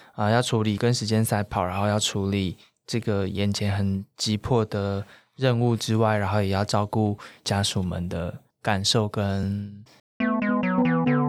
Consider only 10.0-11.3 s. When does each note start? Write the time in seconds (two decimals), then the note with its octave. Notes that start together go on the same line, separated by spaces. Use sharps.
10.20 A3 B3
10.42 G#3
10.49 B3
10.63 F#3
10.78 B3
10.85 E3
11.06 D3 B3